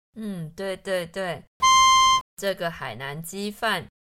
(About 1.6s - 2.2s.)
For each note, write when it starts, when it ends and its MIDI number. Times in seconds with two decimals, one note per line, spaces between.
1.62 2.16 84